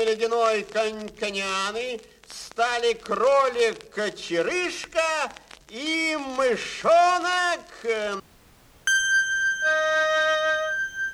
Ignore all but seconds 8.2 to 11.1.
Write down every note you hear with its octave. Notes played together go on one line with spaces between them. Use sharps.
G6
D#5